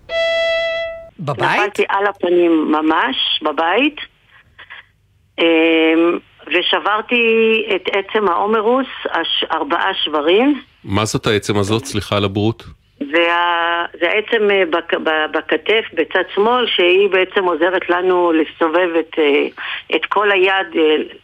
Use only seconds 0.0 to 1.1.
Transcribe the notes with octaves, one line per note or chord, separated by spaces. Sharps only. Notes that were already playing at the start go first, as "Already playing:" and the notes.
E5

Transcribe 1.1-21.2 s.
בבית? נפלתי על הפנים ממש, בבית. אה, ושברתי את עצם ההומרוס, הש- ארבעה שברים. מה זאת העצם הזאת? סליחה על הבורות. וה... זה העצם אה, בק... בכתף בצד שמאל, שהיא בעצם עוזרת לנו לסובב את, אה, את כל היד אה,